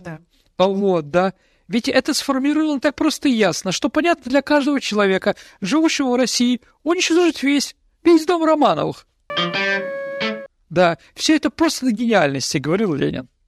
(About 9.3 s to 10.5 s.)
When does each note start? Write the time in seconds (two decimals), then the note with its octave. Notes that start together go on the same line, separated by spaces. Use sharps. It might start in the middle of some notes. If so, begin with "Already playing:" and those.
Already playing: D5
9.38 F3
9.55 G3
9.71 C#5
10.22 A3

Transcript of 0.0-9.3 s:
Да. А вот, да. Ведь это сформулировано так просто и ясно, что понятно для каждого человека, живущего в России, уничтожить весь, весь дом Романовых.